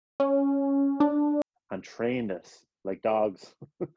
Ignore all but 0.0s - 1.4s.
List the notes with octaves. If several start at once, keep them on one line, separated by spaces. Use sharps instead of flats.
C#4
D4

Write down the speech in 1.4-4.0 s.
and trained us like dogs